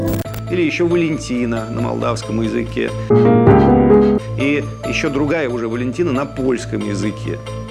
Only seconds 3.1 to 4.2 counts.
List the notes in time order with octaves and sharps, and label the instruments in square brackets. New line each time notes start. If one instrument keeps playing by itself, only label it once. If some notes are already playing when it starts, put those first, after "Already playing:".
Already playing: [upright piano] A#2 G#3 G#4
A#3
C#2 G4
B3
G#3 G#4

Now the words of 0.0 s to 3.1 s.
или еще Валентина на молдавском языке,